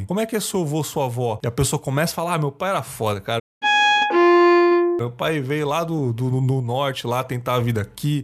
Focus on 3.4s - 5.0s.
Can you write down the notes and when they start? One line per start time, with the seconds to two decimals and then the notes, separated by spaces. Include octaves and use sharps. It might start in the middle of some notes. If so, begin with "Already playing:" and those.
3.64 G#5
4.12 F4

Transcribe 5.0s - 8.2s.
Meu pai veio lá do, do, do norte, lá tentar a vida aqui.